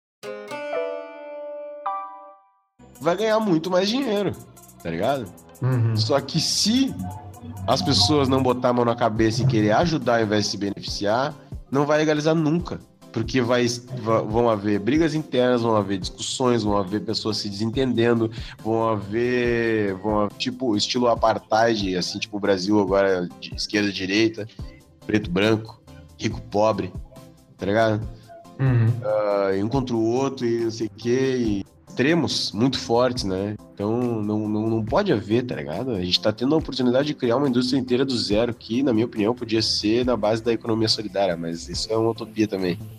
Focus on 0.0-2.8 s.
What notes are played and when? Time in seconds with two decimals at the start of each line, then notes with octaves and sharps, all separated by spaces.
0.23 G#3 C4
0.48 D4 D#4
0.73 B4 D5 E5
1.86 G5 B5 D6